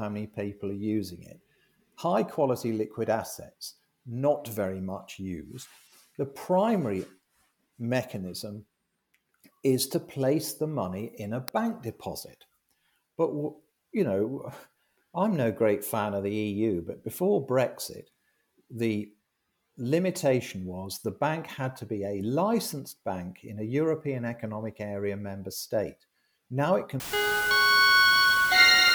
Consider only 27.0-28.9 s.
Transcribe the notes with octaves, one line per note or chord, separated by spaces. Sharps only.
G#4 F#6
C#6
F#5 F6 A#6 C7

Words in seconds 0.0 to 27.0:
how many people are using it. High quality liquid assets, not very much used. The primary mechanism is to place the money in a bank deposit. But, you know, I'm no great fan of the EU, but before Brexit, the limitation was the bank had to be a licensed bank in a European Economic Area member state. Now it can